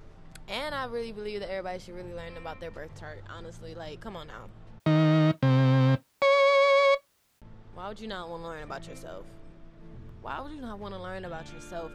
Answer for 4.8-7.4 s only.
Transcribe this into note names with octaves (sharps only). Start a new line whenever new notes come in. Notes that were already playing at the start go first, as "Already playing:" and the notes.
D#3
C3
C#5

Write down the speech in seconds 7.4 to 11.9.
Why would you not want to learn about yourself? Why would you not want to learn about yourself?